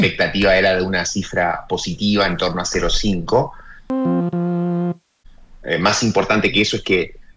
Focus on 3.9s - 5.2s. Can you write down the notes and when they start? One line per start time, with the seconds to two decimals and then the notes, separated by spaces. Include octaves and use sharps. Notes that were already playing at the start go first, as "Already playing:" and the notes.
Already playing: C4
4.05 F3
4.33 F3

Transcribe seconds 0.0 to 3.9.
expectativa era de una cifra positiva en torno a 0,5.